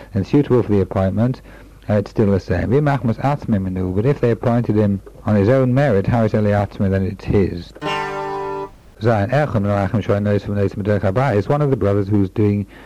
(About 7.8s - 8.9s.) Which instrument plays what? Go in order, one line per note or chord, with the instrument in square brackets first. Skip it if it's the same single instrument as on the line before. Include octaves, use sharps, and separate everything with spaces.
[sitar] D3 G3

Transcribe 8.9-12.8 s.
Zion Echon Rachem Shoy Nois Nois is one of the brothers who's doing